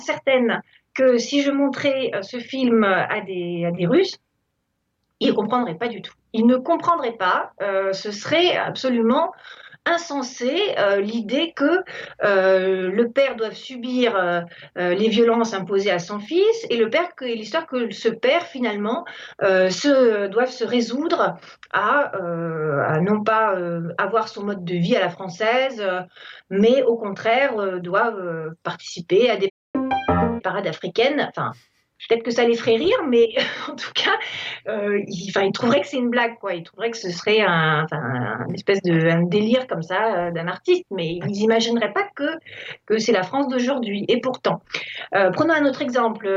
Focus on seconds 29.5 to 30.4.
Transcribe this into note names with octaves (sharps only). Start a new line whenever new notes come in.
C4
G5
F2
A#3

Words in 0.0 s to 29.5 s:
certaine que si je montrais euh, ce film à des, à des Russes, ils ne comprendraient pas du tout. Ils ne comprendraient pas. Euh, ce serait absolument insensé euh, l'idée que euh, le père doit subir les violences imposées à son fils et le père que l'histoire que ce père finalement se doivent se résoudre à, à non pas avoir son mode de vie à la française mais au contraire doivent participer à des